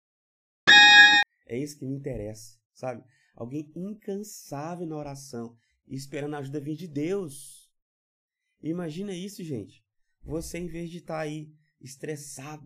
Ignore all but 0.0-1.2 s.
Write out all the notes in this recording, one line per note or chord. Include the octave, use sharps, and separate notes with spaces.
G#5 G#6 A#6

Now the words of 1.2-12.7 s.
É isso que me interessa, sabe? Alguém incansável na oração e esperando a ajuda vir de Deus. Imagina isso, gente. Você, em vez de estar tá aí estressado